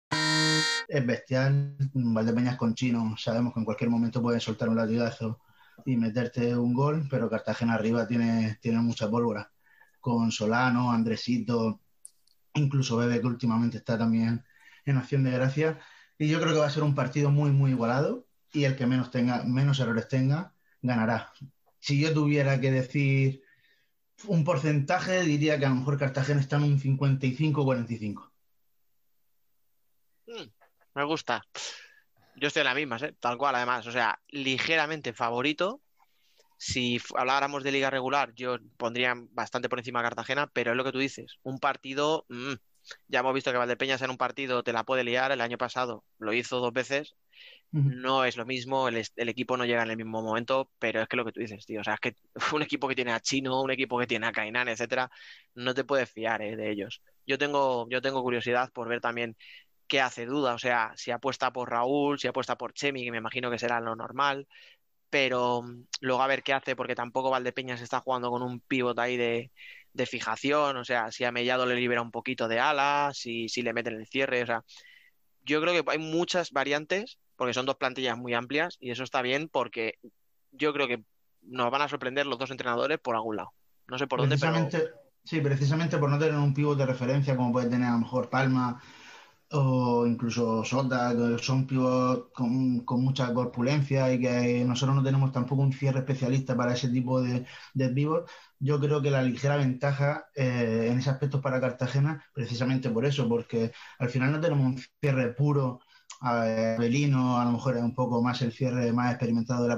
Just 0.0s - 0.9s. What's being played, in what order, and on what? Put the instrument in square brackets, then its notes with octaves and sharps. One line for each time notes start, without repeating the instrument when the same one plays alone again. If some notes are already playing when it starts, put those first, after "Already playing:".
[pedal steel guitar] D#3 B5 G6 [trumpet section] C4 A#4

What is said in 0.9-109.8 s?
es bestial. Valdepeñas con Chino sabemos que en cualquier momento pueden soltar un latigazo y meterte un gol, pero Cartagena arriba tiene, tiene mucha pólvora. Con Solano, Andresito, incluso Bebe que últimamente está también en acción de gracia. Y yo creo que va a ser un partido muy, muy igualado y el que menos, tenga, menos errores tenga ganará. Si yo tuviera que decir un porcentaje, diría que a lo mejor Cartagena está en un 55-45. Mm, me gusta. Yo estoy en las mismas, ¿eh? Tal cual, además. O sea, ligeramente favorito. Si habláramos de liga regular, yo pondría bastante por encima Cartagena, pero es lo que tú dices. Un partido. mm, ya hemos visto que Valdepeñas en un partido te la puede liar. El año pasado lo hizo dos veces. No es lo mismo, el, el equipo no llega en el mismo momento, pero es que lo que tú dices, tío. O sea, es que un equipo que tiene a Chino, un equipo que tiene a Kainan, etcétera, no te puedes fiar, ¿eh? de ellos. Yo tengo, yo tengo curiosidad por ver también qué hace duda, o sea, si apuesta por Raúl, si apuesta por Chemi, que me imagino que será lo normal, pero mm, luego a ver qué hace, porque tampoco Valdepeñas está jugando con un pivot ahí de, de fijación, o sea, si a Mellado le libera un poquito de ala, si, si le meten el cierre, o sea, yo creo que hay muchas variantes, porque son dos plantillas muy amplias, y eso está bien porque yo creo que nos van a sorprender los dos entrenadores por algún lado. No sé por dónde, sí, precisamente por no tener un pívot de referencia como puede tener a lo mejor Palma o incluso Sota, que son pivots con, con mucha corpulencia y que nosotros no tenemos tampoco un cierre especialista para ese tipo de, de pivot. Yo creo que la ligera ventaja eh, en ese aspecto para Cartagena, precisamente por eso, porque al final no tenemos un cierre puro. A Belino a lo mejor es un poco más el cierre más experimentado de la